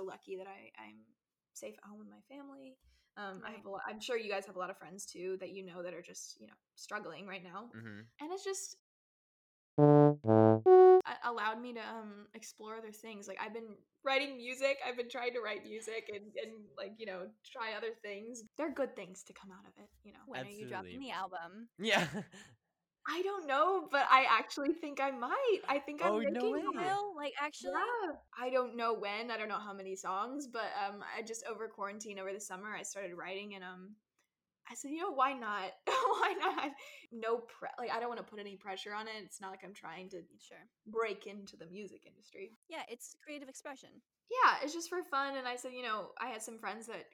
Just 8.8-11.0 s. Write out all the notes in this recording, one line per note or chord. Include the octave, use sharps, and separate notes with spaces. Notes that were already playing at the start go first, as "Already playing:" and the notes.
D3
A2
F#4